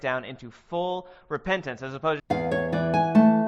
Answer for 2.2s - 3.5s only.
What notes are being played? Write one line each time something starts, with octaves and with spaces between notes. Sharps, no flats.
E2 F5
C#5
E3 D5
G#5
A3 A5